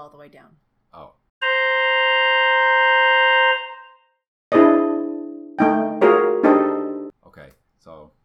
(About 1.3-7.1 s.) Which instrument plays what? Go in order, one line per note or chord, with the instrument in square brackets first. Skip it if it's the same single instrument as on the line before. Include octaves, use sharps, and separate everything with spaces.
[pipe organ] C5 A#5
[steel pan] D4 E4 G#4 C5 D5 D#5
A3 D#4 G5
F4 F#4 G#4 A#4 C#5
D4 D#4 G4 A4 C5 D#5